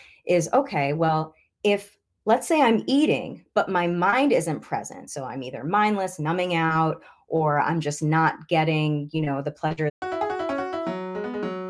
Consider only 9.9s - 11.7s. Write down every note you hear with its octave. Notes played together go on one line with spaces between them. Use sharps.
F#4
E4
G#4
F#4
E4
C#4
F#4
E4
F#3
G#3
B3
G#3
F#3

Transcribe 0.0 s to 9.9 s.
is okay well if let's say I'm eating, but my mind isn't present. So I'm either mindless, numbing out, or I'm just not getting, you know, the pleasure,